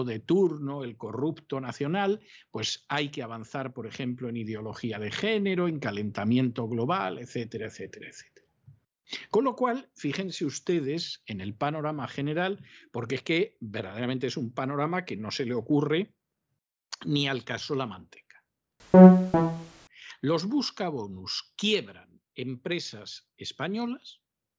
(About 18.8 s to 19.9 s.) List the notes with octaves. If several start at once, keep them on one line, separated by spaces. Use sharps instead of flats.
F#3
E3